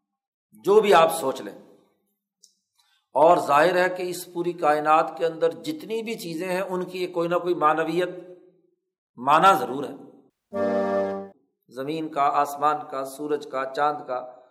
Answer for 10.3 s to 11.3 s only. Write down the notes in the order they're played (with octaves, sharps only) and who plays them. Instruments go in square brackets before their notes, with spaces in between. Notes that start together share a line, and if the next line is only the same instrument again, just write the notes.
[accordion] G2 A#3 [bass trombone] G3 [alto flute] D5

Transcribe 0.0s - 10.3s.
جو بھی آپ سوچ لیں۔ اور ظاہر ہے کہ اس پوری کائنات کے اندر جتنی بھی چیزیں ہیں، ان کی کوئی نہ کوئی معنویت مانا ضرور ہے۔